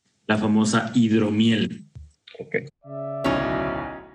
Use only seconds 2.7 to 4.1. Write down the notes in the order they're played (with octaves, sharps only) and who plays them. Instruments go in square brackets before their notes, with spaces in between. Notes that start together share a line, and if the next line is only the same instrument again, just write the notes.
[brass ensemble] C#3 D5 E5
[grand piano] D1 B1 C#5 [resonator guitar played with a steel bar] C#4 D#4